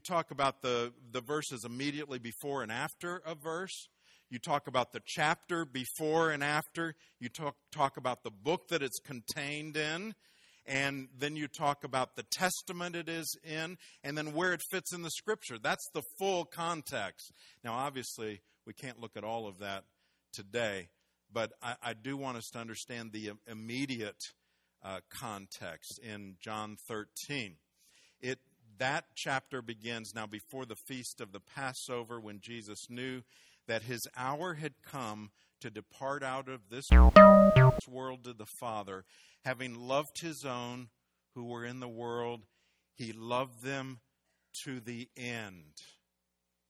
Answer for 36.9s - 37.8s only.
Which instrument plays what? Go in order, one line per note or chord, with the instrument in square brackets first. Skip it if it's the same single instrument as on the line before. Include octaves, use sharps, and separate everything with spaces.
[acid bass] B1
[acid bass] G3 [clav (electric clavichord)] D#5
[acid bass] C3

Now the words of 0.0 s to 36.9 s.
talk about the, the verses immediately before and after a verse. You talk about the chapter before and after. You talk, talk about the book that it's contained in. And then you talk about the testament it is in, and then where it fits in the scripture. That's the full context. Now, obviously, we can't look at all of that today, but I, I do want us to understand the immediate uh, context in John 13. It that chapter begins now before the feast of the Passover when Jesus knew that his hour had come to depart out of this